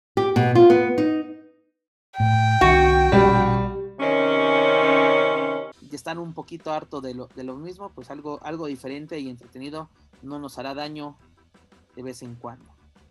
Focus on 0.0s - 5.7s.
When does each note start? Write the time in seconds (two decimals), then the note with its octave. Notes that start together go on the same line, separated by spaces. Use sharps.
0.17 G4
0.36 B2
0.55 F4
0.70 B3
0.98 D#4
2.20 A2 G5
2.61 C2 D#3 F#4
3.12 A#1 B2 G3 C#4
4.00 C3 D#3 C#4